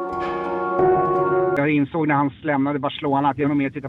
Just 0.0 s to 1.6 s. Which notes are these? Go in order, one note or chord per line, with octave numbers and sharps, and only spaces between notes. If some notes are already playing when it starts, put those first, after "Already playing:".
Already playing: F#3 C#4 F4
D#3
F#3 C#4 F4
D#3 F#4
F#3 C#4 F4